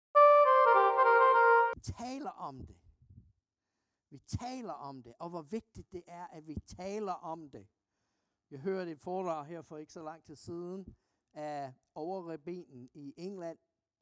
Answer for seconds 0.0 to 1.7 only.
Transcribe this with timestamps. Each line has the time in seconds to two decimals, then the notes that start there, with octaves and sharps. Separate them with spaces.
0.16 D5
0.45 C5
0.66 A#4
0.75 G4
0.98 C5
1.05 A#4
1.20 C5
1.34 A#4